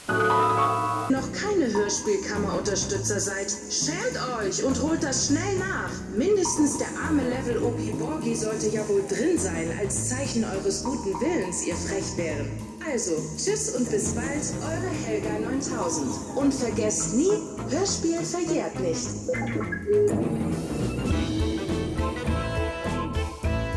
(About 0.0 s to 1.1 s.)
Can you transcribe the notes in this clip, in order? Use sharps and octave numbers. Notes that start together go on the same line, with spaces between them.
A2 F#3 A3 C#4 D#6 F#6
D#6 F#6
B5 D#6
E6
D#6
C#6 E6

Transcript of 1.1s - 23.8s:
noch keine Hörspielkammer-Unterstützer seid, schämt euch und holt das schnell nach. Mindestens der arme Level Obi Borgi sollte ja wohl drin sein, als Zeichen eures guten Willens, ihr Frechbären. Also, tschüss und bis bald, eure Helga 9000. Und vergesst nie, Hörspiel verjährt nicht.